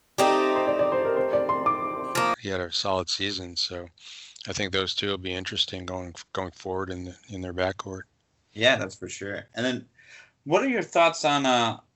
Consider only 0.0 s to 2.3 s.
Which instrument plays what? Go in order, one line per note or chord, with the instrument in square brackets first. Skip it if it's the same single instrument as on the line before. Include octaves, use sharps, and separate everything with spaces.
[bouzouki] A3 C4 D#4 G4 [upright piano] D5
[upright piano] C5
D5
D5
C5
A#4
C5
D5
C6
D6
[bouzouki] F3 A#3